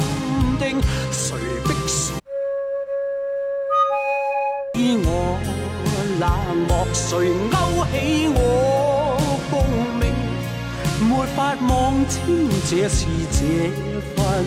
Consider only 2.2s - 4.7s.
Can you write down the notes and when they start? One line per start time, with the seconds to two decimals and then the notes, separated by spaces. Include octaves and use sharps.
2.27 C#5
2.86 C#5
3.71 D#6
3.90 G#5